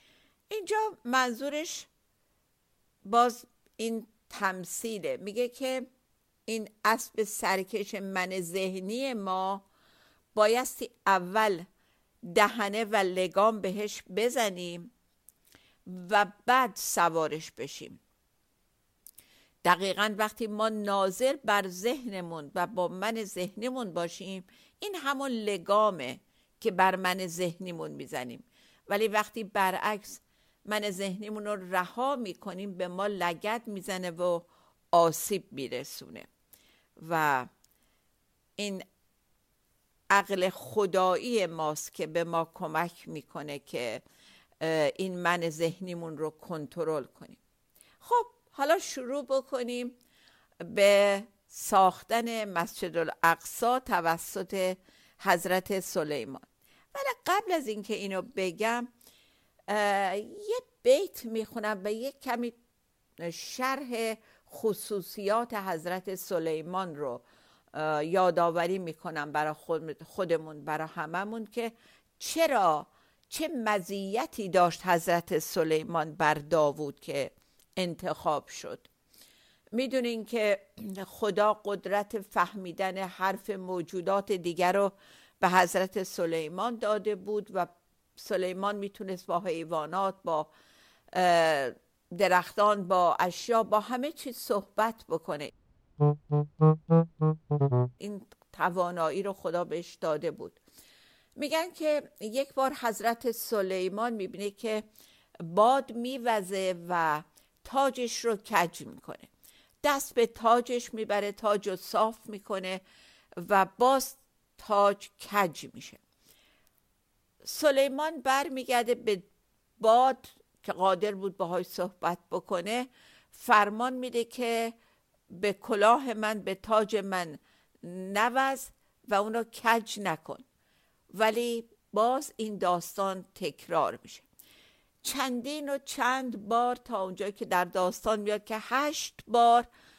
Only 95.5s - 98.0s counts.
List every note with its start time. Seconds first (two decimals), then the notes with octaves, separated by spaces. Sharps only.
96.00 D3
96.31 D3
96.61 D#3
96.90 E3
97.21 D#3
97.50 D3
97.60 C#3
97.71 B2